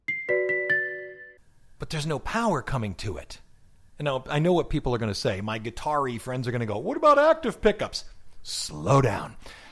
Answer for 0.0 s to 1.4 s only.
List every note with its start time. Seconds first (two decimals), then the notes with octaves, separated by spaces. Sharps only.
0.08 C7
0.29 F#4 B4 D5 B6
0.49 B6
0.70 A6